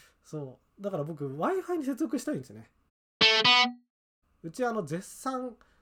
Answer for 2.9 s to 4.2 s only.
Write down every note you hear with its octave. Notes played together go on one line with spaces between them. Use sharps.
A3
B3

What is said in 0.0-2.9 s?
そうだから僕 w i f i に接続したいんですね。